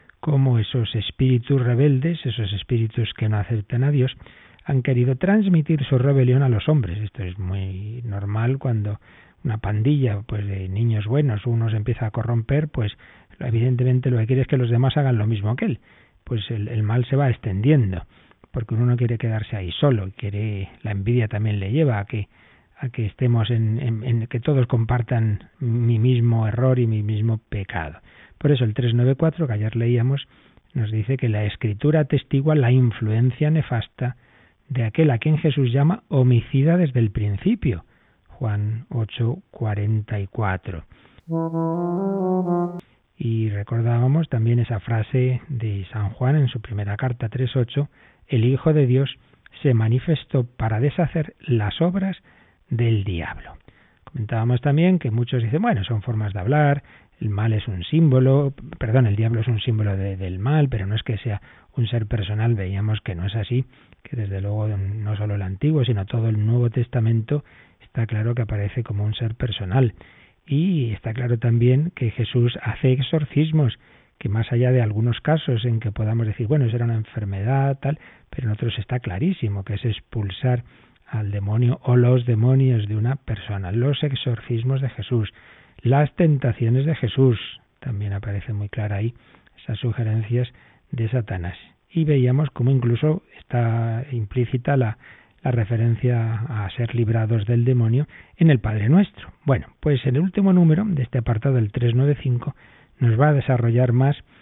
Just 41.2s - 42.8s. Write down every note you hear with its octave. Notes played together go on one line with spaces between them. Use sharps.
E3
E3
F3
G3
F#3
F3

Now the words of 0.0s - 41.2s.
cómo esos espíritus rebeldes, esos espíritus que no aceptan a Dios, han querido transmitir su rebelión a los hombres. Esto es muy normal cuando una pandilla pues de niños buenos uno se empieza a corromper, pues evidentemente lo que quiere es que los demás hagan lo mismo que él. Pues el, mal se va extendiendo, porque uno no quiere quedarse ahí solo, quiere la envidia también le lleva a que a que estemos en, en que todos compartan mi mismo error y mi mismo pecado. Por eso el 394 que ayer leíamos nos dice que la escritura atestigua la influencia nefasta de aquel a quien Jesús llama homicida desde el principio. Juan 8:44.